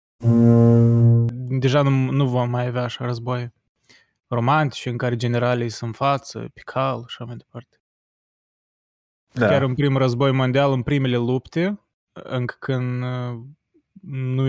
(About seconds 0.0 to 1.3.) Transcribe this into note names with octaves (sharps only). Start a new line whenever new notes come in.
A#2